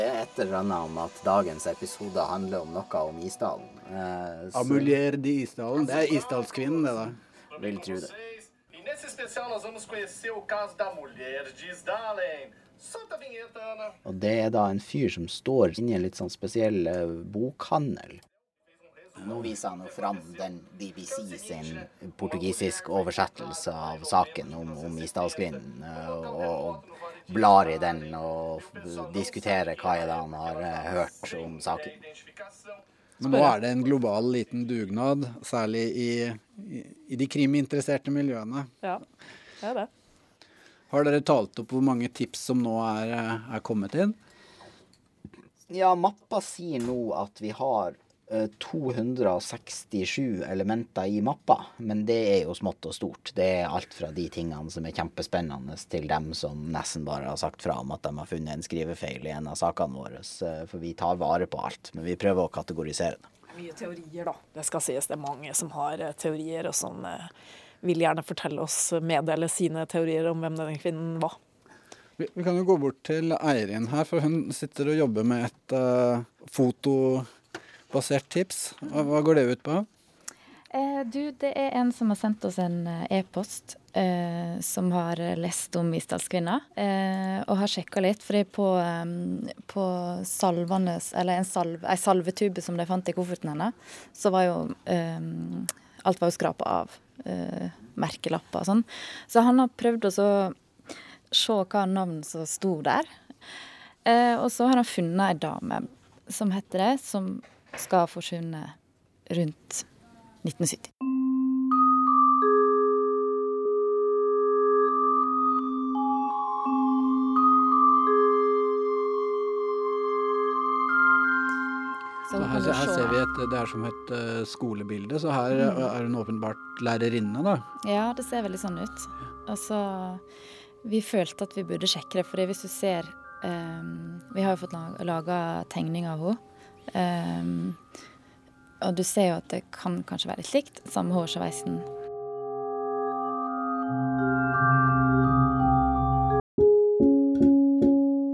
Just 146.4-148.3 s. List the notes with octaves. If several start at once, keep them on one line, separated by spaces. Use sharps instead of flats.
G#4
C#4
C#4
C#4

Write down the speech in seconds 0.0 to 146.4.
det er et eller annet om at dagens episode handler om noe om Isdalen. Eh, Amulier de Isdalen. Det er Isdalskvinnen, det, da. Vil tro det. Especial nós vamos conhecer o caso da mulher de Isdalen, Og det er da en fyr som står inni en litt sånn spesiell eh, bokhandel. Nå viser han jo fram den BBC sin portugisisk oversettelse av saken om, om Isdalskvinnen, eh, og, og blar i den og diskuterer hva er det han har eh, hørt om saken. Men nå er det en global liten dugnad, særlig i, i, i de kriminteresserte miljøene. Ja, det er det. Har dere talt opp hvor mange tips som nå er, er kommet inn? Ja, mappa sier nå at vi har 267 elementer i mappa, men det er jo smått og stort. Det er alt fra de tingene som er kjempespennende, til dem som nesten bare har sagt fra om at de har funnet en skrivefeil i en av sakene våre. For vi tar vare på alt, men vi prøver å kategorisere det. Mye teorier, da. Det skal sies. Det er mange som har eh, teorier, og som eh, vil gjerne fortelle oss, meddele sine teorier om hvem den kvinnen var. Vi, vi kan jo gå bort til Eirin her, for hun sitter og jobber med et uh, foto basert tips. Hva, går det ut på? Eh, du, det er en som har sendt oss en eh, e-post eh, som har lest om Isdalskvinna, eh, og har sjekka litt. fordi på, um, på salvene, eller en, salve, en salvetube som de fant i kofferten hennes, så var jo um, Alt var jo skrapa av. Merkelapper og sånn. Så han har prøvd å se hva navn som sto der. Og så har han funnet ei dame som heter det, som skal ha forsvunnet rundt 1970. Her, her, ser vi et, det er som et uh, skolebilde, så her mm. er hun åpenbart lærerinne, da. Ja, det ser veldig sånn ut. Altså, vi følte at vi burde sjekke det, for hvis du ser um, Vi har jo fått laga tegning av henne. Um, og du ser jo at det kan kanskje være litt likt. Samme hårsveisen.